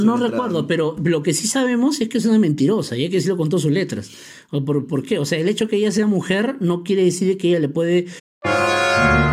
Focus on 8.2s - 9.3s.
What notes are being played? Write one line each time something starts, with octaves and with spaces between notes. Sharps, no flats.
G#2 F#3 G#3 F4 C#5
D2 A#2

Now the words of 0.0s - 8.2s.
No, no recuerdo, pero lo que sí sabemos es que es una mentirosa y hay que decirlo con todas sus letras. ¿O ¿Por, por qué? O sea, el hecho que ella sea mujer no quiere decir que ella le puede